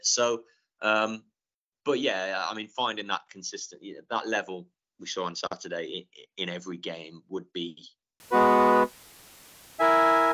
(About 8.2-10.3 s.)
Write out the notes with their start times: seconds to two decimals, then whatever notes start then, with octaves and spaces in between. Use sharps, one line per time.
8.31 G#3 B3 F#4 B4
9.79 E4 A#4 E5 G#5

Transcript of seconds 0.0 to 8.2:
So, um, but yeah, I mean, finding that consistent, that level we saw on Saturday in, in every game would be